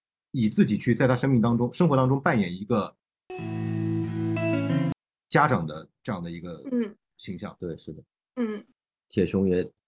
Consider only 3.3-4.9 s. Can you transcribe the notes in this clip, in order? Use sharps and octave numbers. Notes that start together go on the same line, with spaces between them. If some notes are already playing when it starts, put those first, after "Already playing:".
Already playing: F#4
A2 E3
A2 E3
E4
C#4
C#3 E3 C4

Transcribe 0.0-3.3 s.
以自己去在他生命当中、生活当中扮演一个